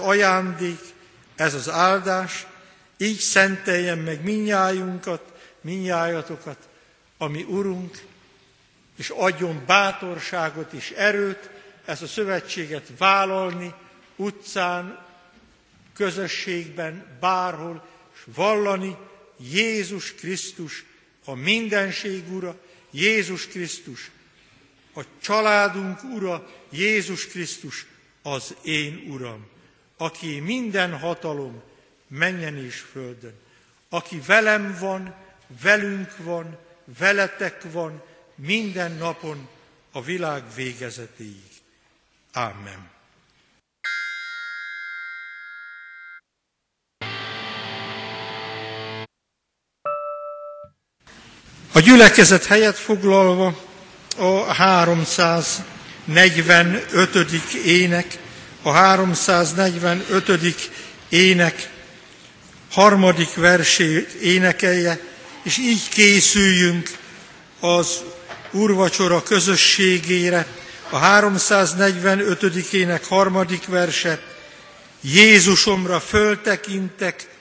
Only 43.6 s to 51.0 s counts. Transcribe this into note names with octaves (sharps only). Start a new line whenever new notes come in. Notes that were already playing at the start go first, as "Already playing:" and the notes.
F6 G6 G#6 A#6 C7
A2 G4
D5 E6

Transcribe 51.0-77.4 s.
A gyülekezet helyet foglalva a 345. ének, a 345. ének harmadik versét énekelje, és így készüljünk az úrvacsora közösségére. A 345. ének harmadik verse, Jézusomra föltekintek